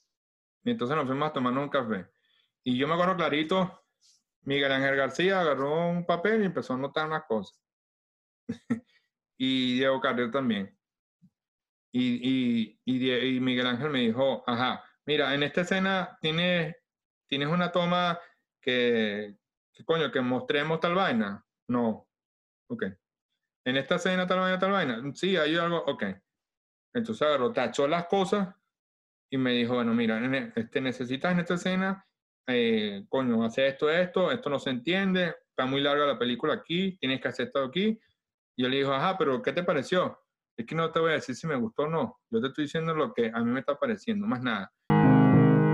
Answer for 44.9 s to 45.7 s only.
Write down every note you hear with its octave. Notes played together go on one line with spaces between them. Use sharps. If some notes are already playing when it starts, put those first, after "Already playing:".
Already playing: G#2 D#3
C3
D#3